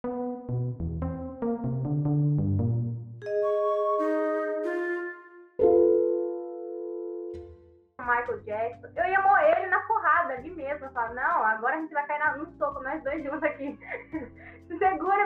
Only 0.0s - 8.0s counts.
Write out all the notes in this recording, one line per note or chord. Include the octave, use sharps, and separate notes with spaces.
B3
B2
E2
C4
A#3
C3
D3
D3
G2
A#2
G#4 D#5
C#6
D#4
F4
F4 A4 B4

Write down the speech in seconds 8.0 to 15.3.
o Michael Jackson, eu ia morrer ele na porrada ali mesmo. Falo, não, agora a gente vai cair no soco, nós dois juntos aqui. Se segura,